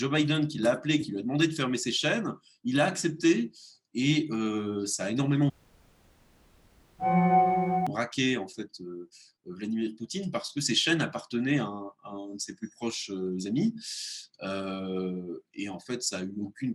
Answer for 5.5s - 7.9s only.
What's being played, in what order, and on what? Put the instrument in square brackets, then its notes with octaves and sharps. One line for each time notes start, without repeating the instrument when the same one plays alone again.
[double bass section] F3 F#3 [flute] F#5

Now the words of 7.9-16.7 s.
braqué en fait euh, Vladimir Poutine parce que ces chaînes appartenaient à un, de ses plus proches amis. et en fait, ça a eu aucune